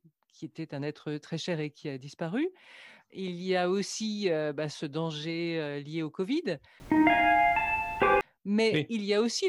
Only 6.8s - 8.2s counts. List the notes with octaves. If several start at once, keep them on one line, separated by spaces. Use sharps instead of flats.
D#4
F5 G#5
A5
G4 B4 C5 G#5 D6